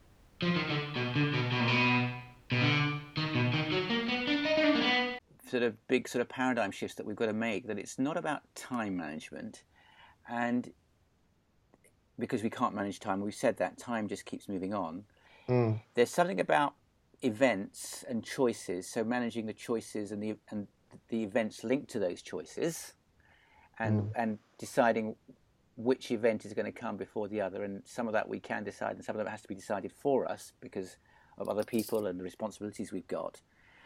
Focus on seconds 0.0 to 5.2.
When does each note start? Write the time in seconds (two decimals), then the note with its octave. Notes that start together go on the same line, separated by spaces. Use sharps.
0.42 F3
0.56 D#3
0.70 D3
0.96 B2
1.16 D3
1.33 B2
1.52 B2
1.60 A#2
1.67 B2
2.52 B2
2.61 D3
3.17 D#3
3.35 B2
3.54 D#3
3.72 F#3
3.90 A#3
4.09 B3
4.27 D4
4.45 D#4
4.57 D#4
4.64 D4
4.75 A#3
4.82 B3